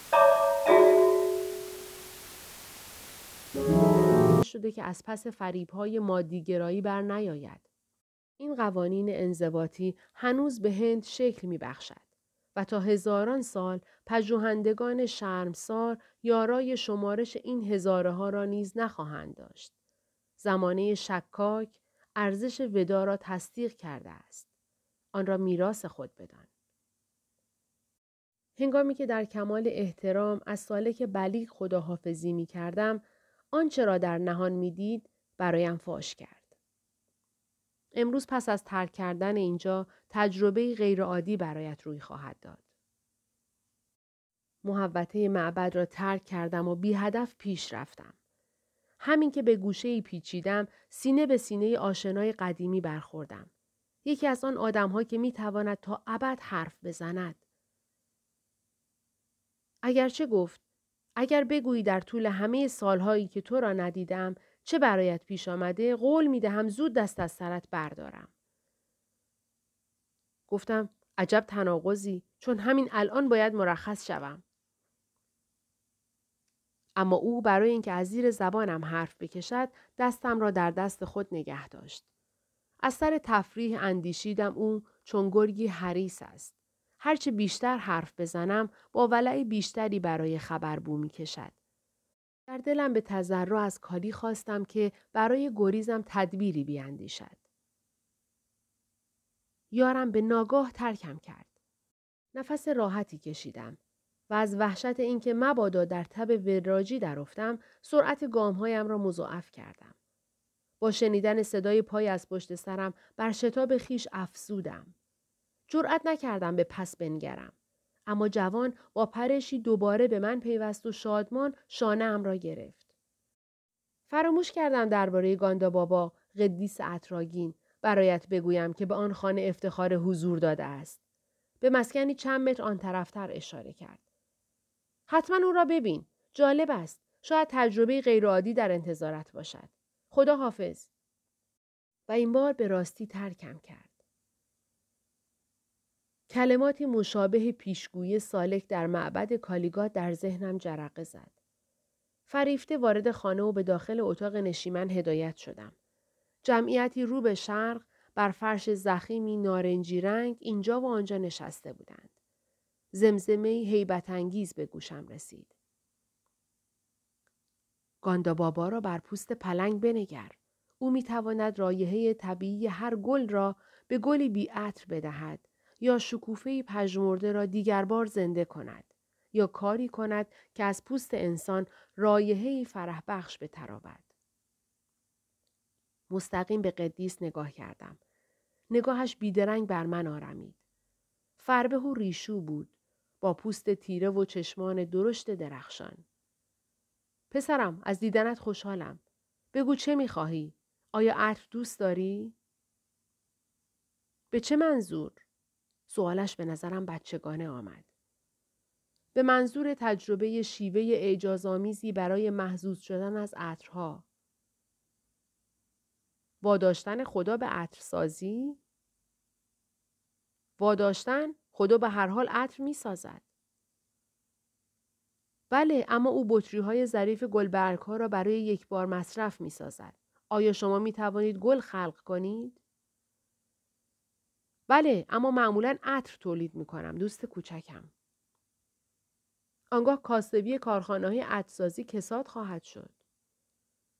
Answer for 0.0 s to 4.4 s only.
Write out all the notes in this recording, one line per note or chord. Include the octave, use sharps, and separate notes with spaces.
C#5 D5 E5 A5 A#5 D6
F#4 G#4 D5 E5 A5
C#4 G#4 C#5
E3 F#3 D#4 E4
A4 D#5
F#4 C5
A#2 A#3 F4 G4
C3 D#3 E3 C4 G#4 A#4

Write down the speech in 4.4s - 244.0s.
شده که از پس فریبهای مادیگرایی بر نیاید. این قوانین انضباطی هنوز به هند شکل می بخشد و تا هزاران سال پژوهندگان شرمسار یارای شمارش این هزاره ها را نیز نخواهند داشت. زمانه شکاک ارزش ودا را تصدیق کرده است. آن را میراث خود بدان. هنگامی که در کمال احترام از سالک بلیغ خداحافظی می کردم، آنچه را در نهان می دید برایم فاش کرد. امروز پس از ترک کردن اینجا تجربه غیرعادی برایت روی خواهد داد. محوطه معبد را ترک کردم و بی هدف پیش رفتم. همین که به گوشه ای پیچیدم سینه به سینه آشنای قدیمی برخوردم. یکی از آن آدمها که می تواند تا ابد حرف بزند. اگرچه گفت اگر بگویی در طول همه سالهایی که تو را ندیدم چه برایت پیش آمده قول می دهم زود دست از سرت بردارم. گفتم عجب تناقضی چون همین الان باید مرخص شوم. اما او برای اینکه از زیر زبانم حرف بکشد دستم را در دست خود نگه داشت. از سر تفریح اندیشیدم او چون گرگی حریس است. هرچه بیشتر حرف بزنم با ولع بیشتری برای خبر بو می کشد. در دلم به تذرع از کالی خواستم که برای گریزم تدبیری بیاندیشد. یارم به ناگاه ترکم کرد. نفس راحتی کشیدم و از وحشت اینکه مبادا در تب وراجی درافتم سرعت گامهایم را مضاعف کردم. با شنیدن صدای پای از پشت سرم بر شتاب خیش افزودم. جرأت نکردم به پس بنگرم. اما جوان با پرشی دوباره به من پیوست و شادمان شانه ام را گرفت. فراموش کردم درباره گاندا بابا قدیس اتراگین برایت بگویم که به آن خانه افتخار حضور داده است. به مسکنی چند متر آن طرفتر اشاره کرد. حتما او را ببین. جالب است. شاید تجربه غیرعادی در انتظارت باشد. خدا حافظ. و این بار به راستی ترکم کرد. کلماتی مشابه پیشگویی سالک در معبد کالیگات در ذهنم جرقه زد. فریفته وارد خانه و به داخل اتاق نشیمن هدایت شدم. جمعیتی رو به شرق بر فرش زخیمی نارنجی رنگ اینجا و آنجا نشسته بودند. زمزمه هیبت انگیز به گوشم رسید. گاندا بابا را بر پوست پلنگ بنگر. او می تواند رایحه طبیعی هر گل را به گلی بی بدهد یا شکوفه پژمرده را دیگر بار زنده کند یا کاری کند که از پوست انسان رایحه فرح بخش بترابد. مستقیم به قدیس نگاه کردم. نگاهش بیدرنگ بر من آرمید. فربه و ریشو بود با پوست تیره و چشمان درشت درخشان. پسرم از دیدنت خوشحالم. بگو چه می‌خواهی؟ آیا عطر دوست داری؟ به چه منظور؟ سوالش به نظرم بچگانه آمد. به منظور تجربه شیوه اعجازآمیزی برای محزوز شدن از عطرها. واداشتن خدا به عطرسازی؟ واداشتن خدا به هر حال عطر می سازد. بله اما او بطری های ظریف گلبرگ ها را برای یک بار مصرف می سازد. آیا شما می توانید گل خلق کنید؟ بله اما معمولا عطر تولید می کنم دوست کوچکم. آنگاه کاسبی کارخانه های عطرسازی کساد خواهد شد.